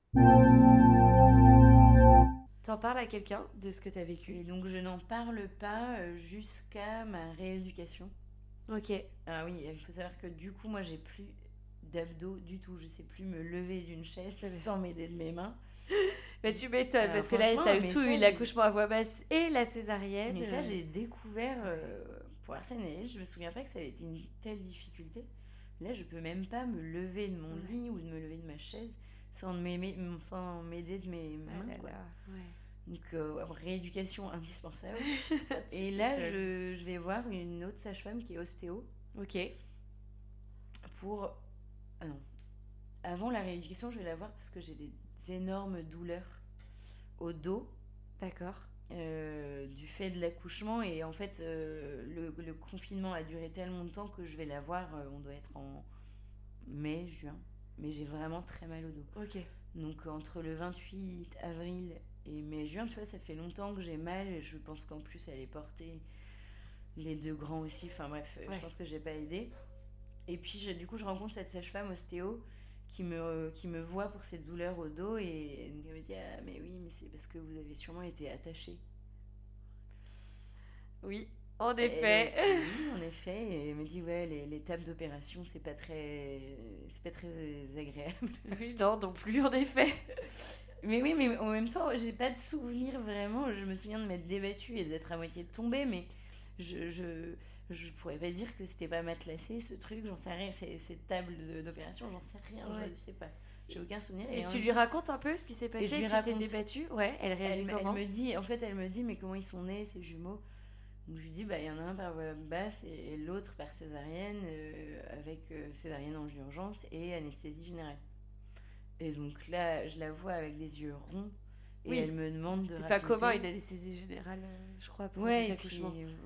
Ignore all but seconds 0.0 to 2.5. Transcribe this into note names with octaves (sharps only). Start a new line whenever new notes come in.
B1 A#2 C4 G5 A5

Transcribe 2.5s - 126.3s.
T'en parles à quelqu'un de ce que t'as vécu? Et donc je n'en parle pas euh, jusqu'à ma rééducation. Ok. Ah oui, il faut savoir que du coup, moi, j'ai plus d'abdos du tout. Je sais plus me lever d'une chaise sans m'aider de mes mains. Bah, tu m'étonnes, parce que là, t'as eu mais tout, eu l'accouchement à voix basse et la césarienne. Mais ça, j'ai découvert euh, pour Arsène et je me souviens pas que ça avait été une telle difficulté. Là, je peux même pas me lever de mon lit ou de me lever de ma chaise sans m'aider de mes Ah mains. là quoi. là, ouais. Donc, euh, rééducation indispensable. et là, je, je vais voir une autre sage-femme qui est ostéo Ok. pour. Ah non. Avant la rééducation, je vais la voir parce que j'ai des énormes douleurs au dos. D'accord. euh, du fait de l'accouchement et en fait euh, le, le confinement a duré tellement de temps que je vais la voir on doit être en mai juin mais j'ai vraiment très mal au dos. Ok. donc entre le 28 avril et mai juin tu vois ça fait longtemps que j'ai mal. Je pense qu'en plus elle est portée les deux grands aussi. Enfin bref euh, Ouais. je pense que j'ai pas aidé. Et puis je- du coup je rencontre cette sage-femme ostéo qui me, qui me voit pour cette douleur au dos et elle me dit ah mais oui mais c'est parce que vous avez sûrement été attaché Oui, en Et effet. oui, en effet. Et elle me dit, ouais, les, les tables d'opération, c'est pas très, c'est pas très agréable. oui, non, non plus, en effet. mais oui, mais en même temps, j'ai pas de souvenir vraiment. Je me souviens de m'être débattue et d'être à moitié tombée, mais je, je, je pourrais pas dire que c'était pas matelassé, ce truc, j'en sais rien. Tables de- d'opération, j'en sais rien, Ouais. je sais pas. J'ai aucun souvenir. Et, tu lui racontes un peu ce qui s'est je passé, lui que tu t'es raconte. débattue? Ouais, elle réagit elle, me- elle comment? me dit, en fait, elle me dit, mais comment ils sont nés, ces jumeaux? Donc je lui dis, bah, il y en a un par voie basse et, et l'autre par césarienne, euh, avec euh, césarienne en urgence et anesthésie générale. Et donc là, je la vois avec des yeux ronds et Oui. elle me demande de C'est pas commun une anesthésie générale, euh, je crois, pour Ouais, les et puis, accouchements.